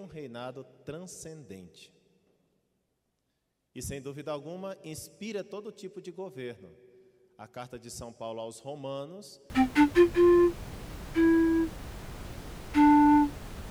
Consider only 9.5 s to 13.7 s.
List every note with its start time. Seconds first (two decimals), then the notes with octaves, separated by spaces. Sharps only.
9.55 C4
9.76 D4
9.96 F4
10.15 F4
11.15 E4
12.75 D4